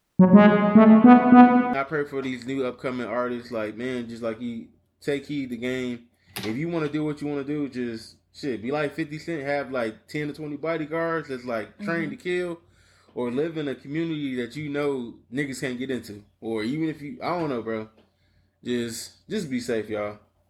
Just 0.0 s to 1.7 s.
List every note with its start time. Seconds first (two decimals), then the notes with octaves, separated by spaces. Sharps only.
0.19 F#3
0.33 G#3
0.75 A3
1.04 B3
1.32 B3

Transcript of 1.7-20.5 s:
I pray for these new upcoming artists. Like, man, just like you take heed the game. If you want to do what you want to do, just shit. Be like Fifty Cent. Have like ten to twenty bodyguards that's like mm-hmm. trained to kill, or live in a community that you know niggas can't get into, or even if you, I don't know, bro. Just, just be safe, y'all.